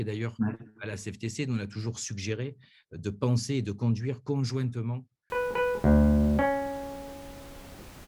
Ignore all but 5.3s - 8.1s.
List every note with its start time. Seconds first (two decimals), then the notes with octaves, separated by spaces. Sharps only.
5.32 B4
5.55 B4
5.84 D2
6.39 C#4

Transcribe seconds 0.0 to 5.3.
Et d'ailleurs, à la CFTC, nous, on a toujours suggéré de penser et de conduire conjointement